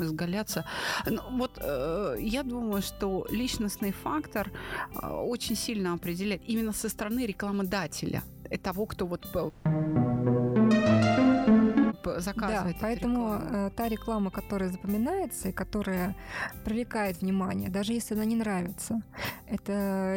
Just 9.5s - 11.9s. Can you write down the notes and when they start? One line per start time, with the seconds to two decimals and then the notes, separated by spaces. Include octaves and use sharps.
9.65 D#3
9.96 B2
10.26 B2
10.56 A3
10.71 D#5
10.86 A2 E5
11.02 F5
11.17 C4
11.47 A3
11.77 C#4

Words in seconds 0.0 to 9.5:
изгаляться. Ну, вот э, я думаю, что личностный фактор э, очень сильно определяет именно со стороны рекламодателя того, кто вот